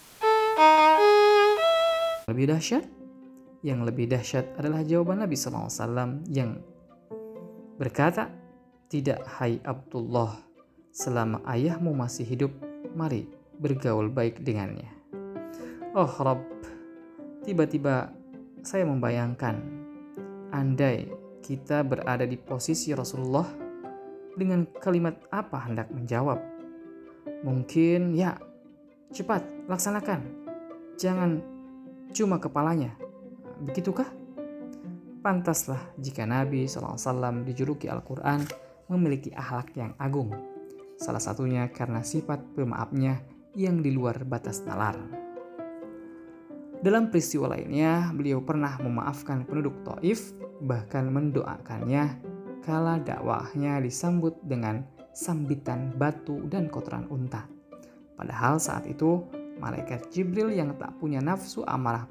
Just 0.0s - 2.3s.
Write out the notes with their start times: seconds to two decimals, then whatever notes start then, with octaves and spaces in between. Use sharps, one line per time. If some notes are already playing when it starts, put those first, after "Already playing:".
0.22 A4
0.58 D#4
0.97 G#4
1.60 E5